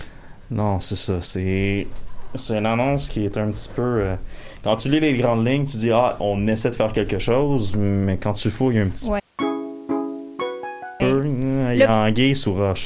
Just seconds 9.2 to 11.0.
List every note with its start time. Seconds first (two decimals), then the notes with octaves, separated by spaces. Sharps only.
9.39 C#4 E4 G#4 C#6
9.89 C#4 E4 G#4
10.39 F#4 B4 C#6
10.63 G#5
10.82 F#5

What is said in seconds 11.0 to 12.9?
peu, euh, il y a anguille sous roche.